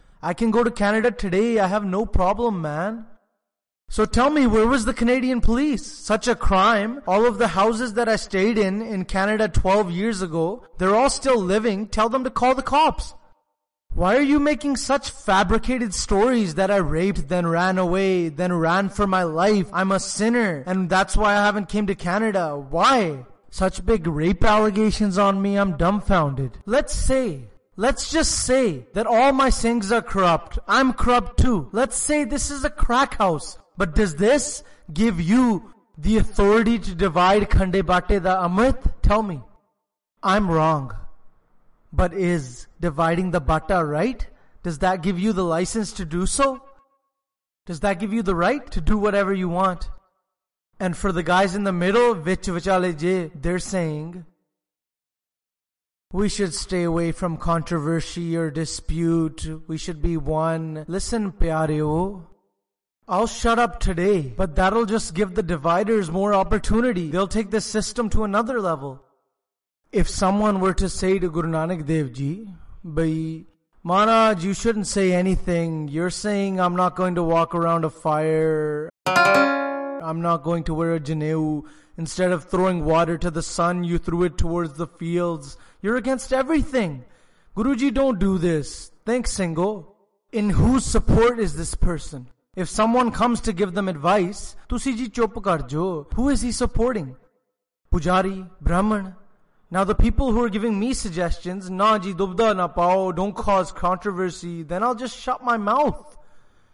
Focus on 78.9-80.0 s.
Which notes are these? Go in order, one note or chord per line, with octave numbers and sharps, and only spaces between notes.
F#3
F4
G3
C#4